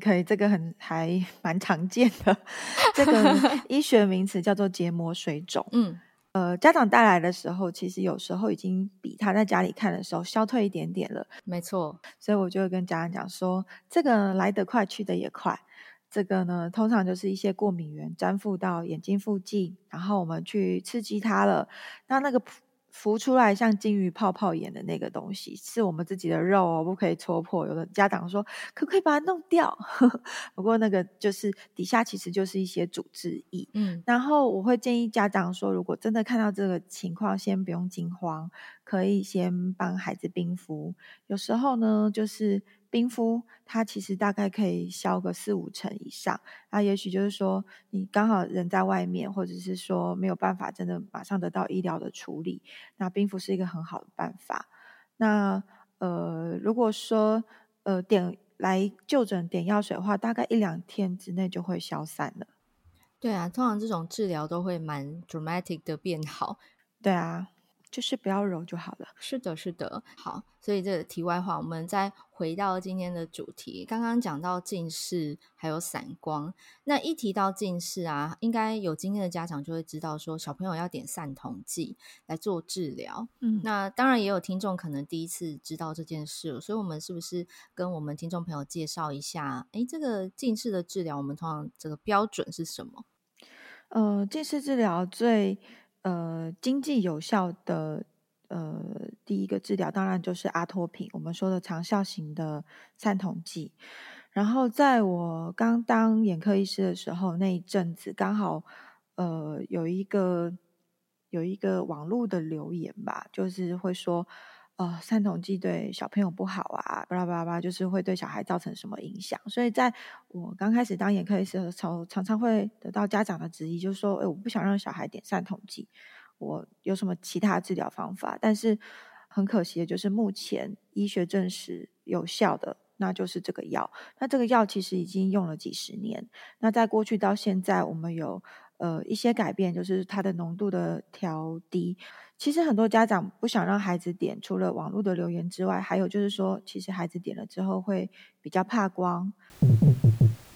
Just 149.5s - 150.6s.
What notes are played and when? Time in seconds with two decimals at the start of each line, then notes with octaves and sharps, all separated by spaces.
149.62 B2
149.70 A2
149.82 C#3
149.87 B2
150.04 A2
150.21 A2